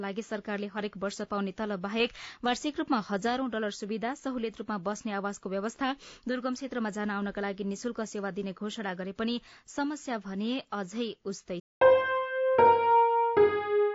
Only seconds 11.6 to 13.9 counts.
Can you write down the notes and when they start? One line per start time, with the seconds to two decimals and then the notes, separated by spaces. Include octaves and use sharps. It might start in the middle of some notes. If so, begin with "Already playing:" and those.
11.81 C5
12.58 A#4
13.37 G#4